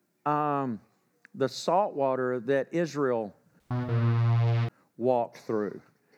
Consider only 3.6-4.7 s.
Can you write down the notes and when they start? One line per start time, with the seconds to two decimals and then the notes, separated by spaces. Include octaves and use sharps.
3.71 B2
3.89 A#2